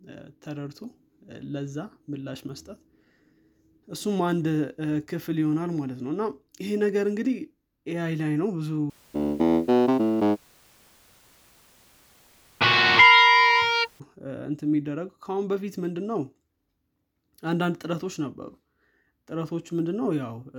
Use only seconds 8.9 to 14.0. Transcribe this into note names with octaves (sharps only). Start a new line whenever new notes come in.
D2
E2
B2
C3
A2
G#2
A#2 F#4
A#4 B5 C7